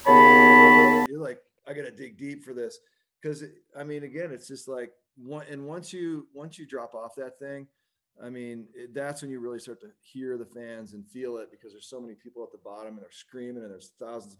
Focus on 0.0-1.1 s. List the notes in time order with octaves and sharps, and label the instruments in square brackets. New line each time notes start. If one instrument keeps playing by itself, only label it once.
[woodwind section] D#2 C#3 B3 C#5 A5 B5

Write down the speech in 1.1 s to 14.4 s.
You're like, I got to dig deep for this because I mean, again, it's just like one. And once you once you drop off that thing. I mean, it, that's when you really start to hear the fans and feel it because there's so many people at the bottom and they're screaming and there's thousands of